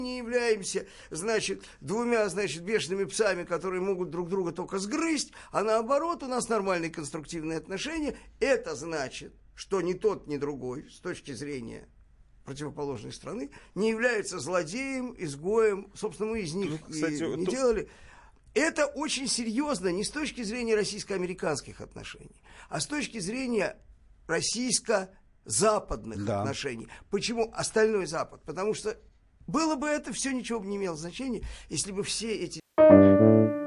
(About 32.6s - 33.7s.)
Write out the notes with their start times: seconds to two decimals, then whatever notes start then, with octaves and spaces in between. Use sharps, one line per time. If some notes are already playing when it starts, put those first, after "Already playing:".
32.78 D#4
32.90 G2 D4
33.19 A2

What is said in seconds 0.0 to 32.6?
не являемся, значит, двумя, значит, бешеными псами, которые могут друг друга только сгрызть, а наоборот, у нас нормальные конструктивные отношения. Это значит, что ни тот, ни другой, с точки зрения противоположной страны, не является злодеем, изгоем. Собственно, мы из них Ну, кстати, и не тут- делали. Это очень серьезно не с точки зрения российско-американских отношений, а с точки зрения российско-западных Да. отношений. Почему остальной Запад? Потому что было бы это все ничего бы не имело значения, если бы все эти